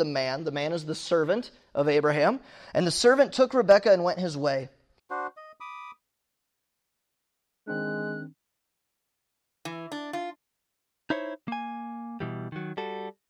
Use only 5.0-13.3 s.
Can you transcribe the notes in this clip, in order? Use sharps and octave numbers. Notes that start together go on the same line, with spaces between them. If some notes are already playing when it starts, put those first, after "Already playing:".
D4 F#4 C5
D#5
B5 D6 D#6
D#3 G#3 C4 D4 F#6
E3
D4
F4
D#4 E4 C5 C#5
A#3 G#5
B2 E3 G3
D#3 F#3
G3 F#4 A4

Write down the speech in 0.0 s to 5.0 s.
man. The man is the servant of Abraham. And the servant took Rebekah and went his way.